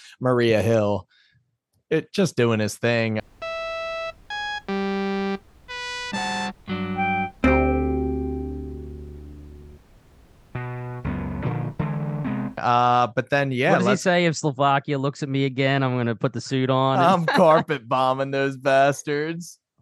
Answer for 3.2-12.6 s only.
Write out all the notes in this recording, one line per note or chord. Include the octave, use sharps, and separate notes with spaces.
E5
G#5
G3
B4
G3 C5 F#5 A5
G2 F#3 D4
G5
D2 C4 G4
B2
C#2 F#2 B3
A#2 D3 D#3 F3
D3 E3 G#3
C3 G#3 B3 C4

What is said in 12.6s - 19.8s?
Uh, but then yeah, what does he say if Slovakia looks at me again? I'm gonna put the suit on. I'm carpet bombing those bastards.